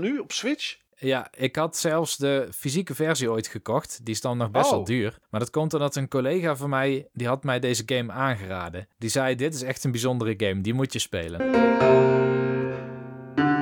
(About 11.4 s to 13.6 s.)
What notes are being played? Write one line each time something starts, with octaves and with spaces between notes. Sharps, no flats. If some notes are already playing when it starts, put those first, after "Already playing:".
Already playing: C4
A#3
C3
D3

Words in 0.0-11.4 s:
Nu op Switch? Ja, ik had zelfs de fysieke versie ooit gekocht. Die is dan nog best wel Oh. duur. Maar dat komt omdat een collega van mij, die had mij deze game aangeraden. Die zei, dit is echt een bijzondere game, die moet je spelen.